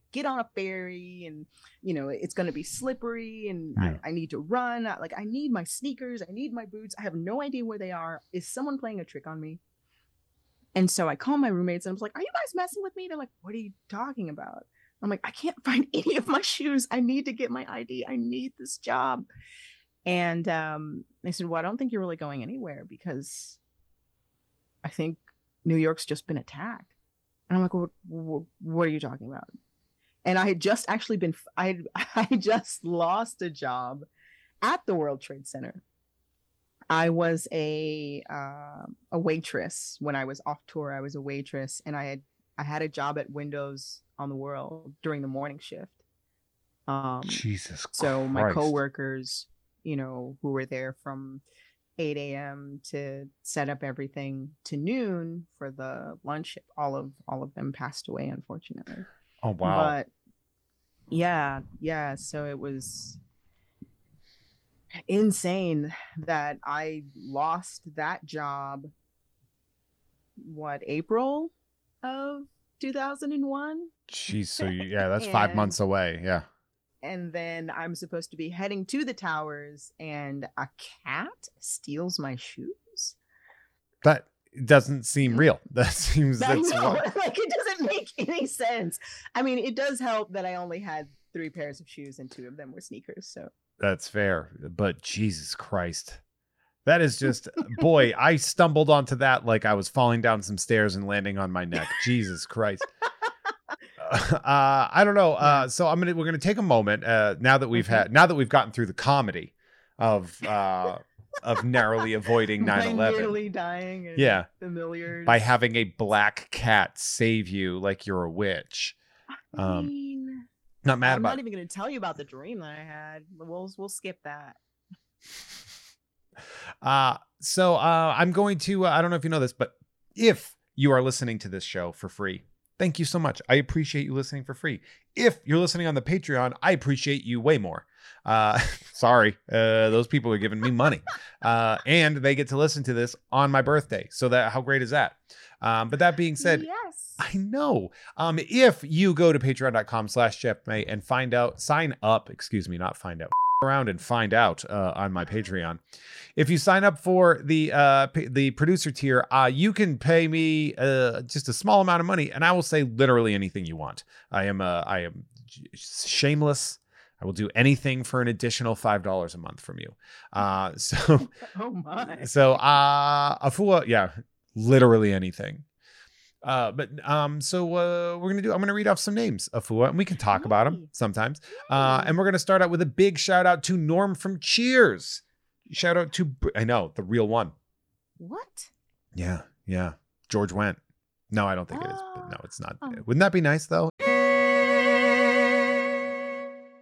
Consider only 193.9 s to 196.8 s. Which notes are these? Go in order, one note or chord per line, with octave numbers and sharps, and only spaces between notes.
B3 C#5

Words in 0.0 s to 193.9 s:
get on a ferry and you know it's going to be slippery and Yeah. I, I need to run. I- like i need my sneakers. I need my boots. I have no idea where they are. Is someone playing a trick on me? And so i call my roommates and i was like are you guys messing with me? They're like what are you talking about? I'm like i can't find any of my shoes. I need to get my id i need this job. And um, they said well i don't think you're really going anywhere because i think new york's just been attacked. And i'm like what, what are you talking about and I had just actually been I had, I just lost a job at the World Trade Center. I was a uh, a waitress when I was off tour. I was a waitress, and I had I had a job at Windows on the World during the morning shift. Um, jesus so my coworkers, you know, who were there from 8 a.m. to set up everything to noon for the lunch all of all of them passed away, unfortunately. oh wow But yeah, yeah. So it was insane that I lost that job. What April of 2001? Jeez, so you, yeah, that's five months away. Yeah. And then I'm supposed to be heading to the towers, and a cat steals my shoes. That doesn't seem real. That seems that's what- like it doesn't make any sense. I mean, it does help that I only had three pairs of shoes, and two of them were sneakers. So that's fair. But Jesus Christ. That is just boy, I stumbled onto that like I was falling down some stairs and landing on my neck. Jesus Christ. Uh, I don't know. Uh, so I'm gonna we're gonna take a moment uh, now that we've had now that we've gotten through the comedy of uh, of narrowly avoiding by 9/11. nearly dying. And Yeah, familiar by having a black cat save you like you're a witch. um, mean, Not mad I'm about not even going to tell you about the dream that I had. We'll we'll skip that. Uh, so uh, I'm going to, uh, I don't know if you know this, but if you are listening to this show for free, thank you so much. I appreciate you listening for free. If you're listening on the Patreon, I appreciate you way more. Uh, sorry, uh, those people are giving me money, uh, and they get to listen to this on my birthday. So that how great is that? Um, but that being said, yes. I know. Um, if you go to patreon.com slash Jeff May and find out, sign up, excuse me, not find out, around and find out uh, on my Patreon. If you sign up for the uh, p- the producer tier, uh, you can pay me uh, just a small amount of money, and I will say literally anything you want. I am uh, I am shameless. I will do anything for an additional five dollars a month from you. Uh, so Oh my. so uh Afua, yeah, literally anything. Uh, but um, so uh, we're gonna do. I'm gonna read off some names, Afua, and we can talk about them sometimes. Uh, and we're gonna start out with a big shout out to Norm from Cheers. Shout out to I know the real one. What? Yeah, yeah. George went. No, I don't think it is. But no, it's not. Oh. Wouldn't that be nice though?